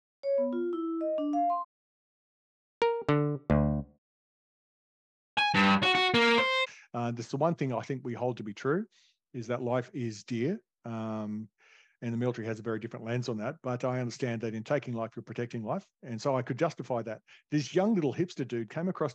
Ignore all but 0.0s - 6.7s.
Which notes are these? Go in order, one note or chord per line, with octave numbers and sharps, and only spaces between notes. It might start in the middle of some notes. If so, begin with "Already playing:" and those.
C#5
B3
F4
E4
D#5
D4
F5
C6
A#4
D3
D2
G#5
G2
F#4
F#4
A#3
C5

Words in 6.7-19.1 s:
Uh, that's the one thing I think we hold to be true is that life is dear. Um, and the military has a very different lens on that. But I understand that in taking life, you're protecting life. And so I could justify that. This young little hipster dude came across